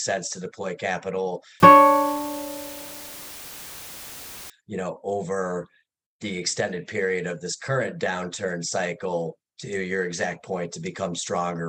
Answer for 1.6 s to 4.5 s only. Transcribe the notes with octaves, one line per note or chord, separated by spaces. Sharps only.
D4 C#5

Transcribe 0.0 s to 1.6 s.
sense to deploy capital